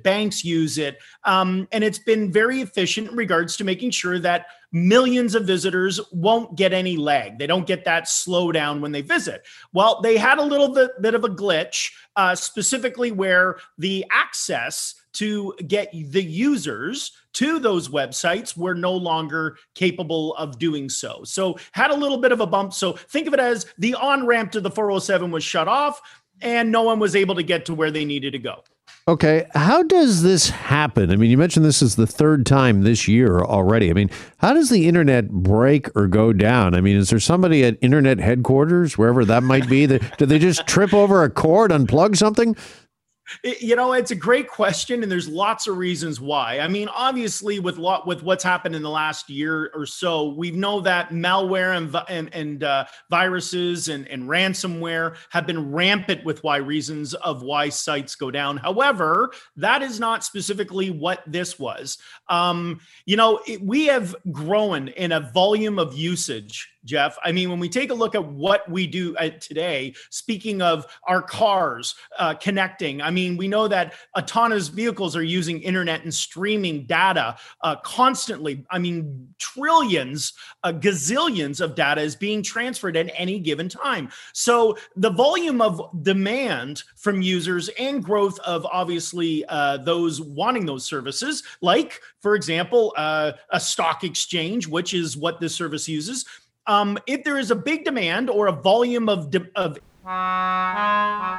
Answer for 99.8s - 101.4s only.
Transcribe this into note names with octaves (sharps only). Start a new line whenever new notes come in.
F#3
G#3
F#3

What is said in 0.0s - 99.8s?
banks use it, um, and it's been very efficient in regards to making sure that millions of visitors won't get any lag. They don't get that slowdown when they visit. Well, they had a little bit, bit of a glitch, uh, specifically where the access to get the users to those websites were no longer capable of doing so. So had a little bit of a bump. So think of it as the on ramp to the 407 was shut off and no one was able to get to where they needed to go. Okay, how does this happen? I mean, you mentioned this is the third time this year already. I mean, how does the internet break or go down? I mean, is there somebody at internet headquarters, wherever that might be, that do they just trip over a cord, unplug something? You know, it's a great question, and there's lots of reasons why. I mean, obviously, with lot with what's happened in the last year or so, we know that malware and and, and uh, viruses and, and ransomware have been rampant with why reasons of why sites go down. However, that is not specifically what this was. Um, you know, it, we have grown in a volume of usage Jeff. I mean, when we take a look at what we do uh, today, speaking of our cars uh, connecting, I mean, we know that autonomous vehicles are using internet and streaming data uh, constantly. I mean, trillions, uh, gazillions of data is being transferred at any given time. So the volume of demand from users and growth of obviously uh, those wanting those services, like, for example, uh, a stock exchange, which is what this service uses um, if there is a big demand or a volume of, de- of